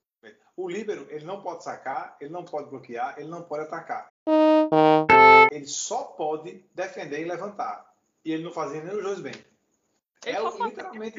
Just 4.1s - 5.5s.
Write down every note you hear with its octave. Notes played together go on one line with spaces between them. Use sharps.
D#4
D#3
C3 A4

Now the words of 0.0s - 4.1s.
O líbero, ele não pode sacar, ele não pode bloquear, ele não pode atacar.